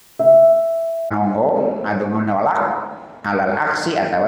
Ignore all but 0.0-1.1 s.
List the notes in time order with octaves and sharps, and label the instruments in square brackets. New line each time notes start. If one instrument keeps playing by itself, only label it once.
[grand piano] E5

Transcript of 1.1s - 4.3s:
nonggo anu nolak alal aksi atau